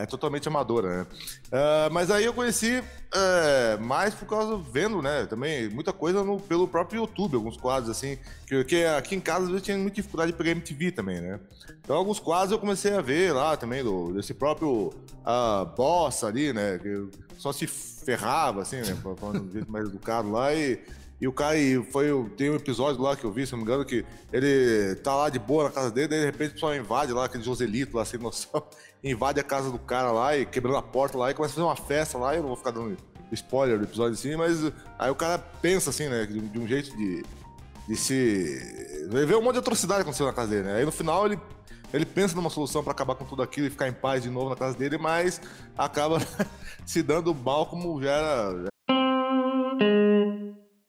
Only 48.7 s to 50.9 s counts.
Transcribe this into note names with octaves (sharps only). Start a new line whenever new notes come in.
C4
G#3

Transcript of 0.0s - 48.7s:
é, totalmente amadora, né. Uh, mas aí eu conheci é, mais por causa, vendo, né, também muita coisa no, pelo próprio YouTube, alguns quadros assim, que, que aqui em casa às vezes tinha muita dificuldade de pegar MTV também, né. Então alguns quadros eu comecei a ver lá também, do, desse próprio uh, Bossa ali, né, que só se ferrava, assim, né, falando de jeito mais educado lá, e e o cara, e foi, tem um episódio lá que eu vi, se não me engano, que ele tá lá de boa na casa dele, daí de repente o pessoal invade lá, aquele Joselito lá, sem noção, invade a casa do cara lá e quebrando a porta lá e começa a fazer uma festa lá. Eu não vou ficar dando spoiler do episódio assim, mas aí o cara pensa assim, né, de, de um jeito de, de se. Vê um monte de atrocidade acontecendo na casa dele, né? Aí no final ele ele pensa numa solução para acabar com tudo aquilo e ficar em paz de novo na casa dele, mas acaba se dando mal como já era